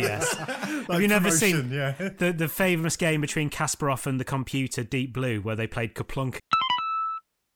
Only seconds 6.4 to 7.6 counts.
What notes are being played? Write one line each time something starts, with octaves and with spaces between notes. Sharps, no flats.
E6
C6
B5
E6